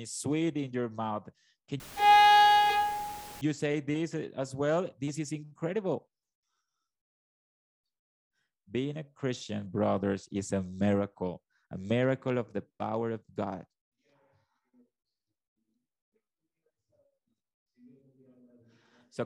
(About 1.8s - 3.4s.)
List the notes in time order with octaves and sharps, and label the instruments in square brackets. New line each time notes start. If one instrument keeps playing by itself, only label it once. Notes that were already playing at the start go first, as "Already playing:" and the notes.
[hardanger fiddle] G#4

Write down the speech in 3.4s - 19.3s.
you say this as well? This is incredible being a christian brothers is a miracle a miracle of the power of god So